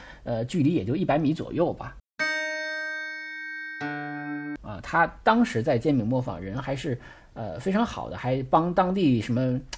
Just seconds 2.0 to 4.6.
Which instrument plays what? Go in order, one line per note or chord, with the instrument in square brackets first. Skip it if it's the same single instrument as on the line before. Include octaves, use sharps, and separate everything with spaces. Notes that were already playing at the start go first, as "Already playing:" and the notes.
[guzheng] D#4 [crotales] G6 A#6 C#7
[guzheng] D3